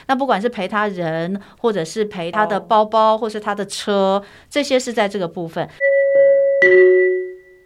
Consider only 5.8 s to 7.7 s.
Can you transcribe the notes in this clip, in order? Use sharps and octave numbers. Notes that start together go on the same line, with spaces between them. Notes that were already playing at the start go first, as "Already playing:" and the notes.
Already playing: C#5 B6
C#5
F#4 B6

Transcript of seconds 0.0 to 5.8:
那不管是赔他人，或者是赔他的包包，或是他的车，这些是在这个部分。